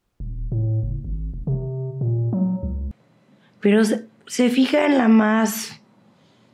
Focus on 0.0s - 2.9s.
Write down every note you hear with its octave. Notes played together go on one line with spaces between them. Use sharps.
D#1
A2
F#1
G#1
E1
C3
A#2
F#3
C#2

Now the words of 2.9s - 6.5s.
Pero se, fija en la más